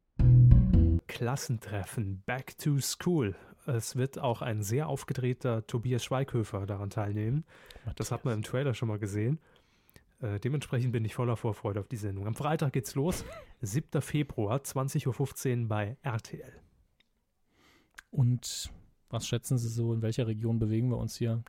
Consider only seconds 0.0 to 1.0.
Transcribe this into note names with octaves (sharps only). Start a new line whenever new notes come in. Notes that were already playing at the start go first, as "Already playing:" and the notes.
E1
F#3
E2